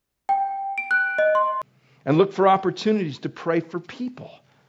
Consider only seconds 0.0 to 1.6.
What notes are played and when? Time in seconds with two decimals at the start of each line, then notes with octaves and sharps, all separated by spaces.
0.29 G5
0.78 D7
0.91 F#6
1.18 D#5
1.35 C6